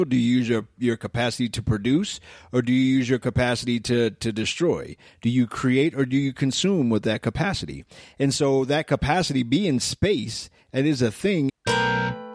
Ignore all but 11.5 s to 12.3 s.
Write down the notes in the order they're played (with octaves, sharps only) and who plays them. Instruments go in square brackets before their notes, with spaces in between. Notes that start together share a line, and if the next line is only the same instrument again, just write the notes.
[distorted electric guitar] B1 [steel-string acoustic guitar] A3 B4 G5 [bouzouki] A#4 [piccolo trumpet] G6